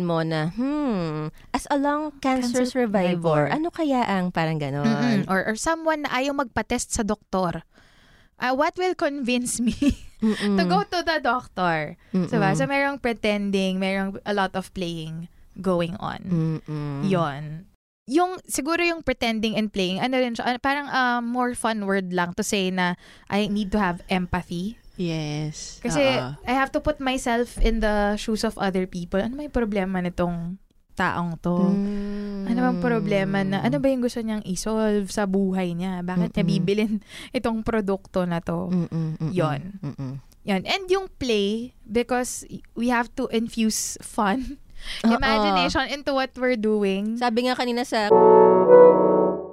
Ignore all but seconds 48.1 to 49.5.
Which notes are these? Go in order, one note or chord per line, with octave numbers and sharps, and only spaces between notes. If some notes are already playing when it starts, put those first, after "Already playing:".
Already playing: E2 B2 F#3 A4
E2 D#3 F#3 B4
A4